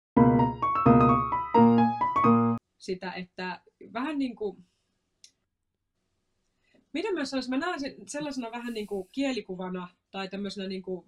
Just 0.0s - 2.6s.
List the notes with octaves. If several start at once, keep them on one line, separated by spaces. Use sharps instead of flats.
C#2 B2 A#3 B5
A#5
C#6
E6
C#2 B2 A#3 D#6
D#6
C#6
B5
A#2 A#3 A#5
G#5
B5
C#6
A#2 A#3 D#6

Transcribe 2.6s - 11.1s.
sitä, että vähän niin kuin, miten mä sanoisin, mä näen sen sellaisena vähän niin kuin kielikuvana tai tämmöisenä niin kuin